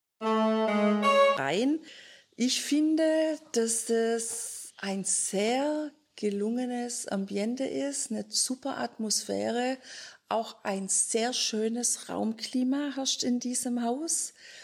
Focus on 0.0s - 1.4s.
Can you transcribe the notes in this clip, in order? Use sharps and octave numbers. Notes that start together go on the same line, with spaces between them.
A3
G#3
C#5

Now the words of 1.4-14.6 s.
rein. Ich finde, dass das ein sehr gelungenes Ambiente ist, eine super Atmosphäre, auch ein sehr schönes Raumklima herrscht in diesem Haus.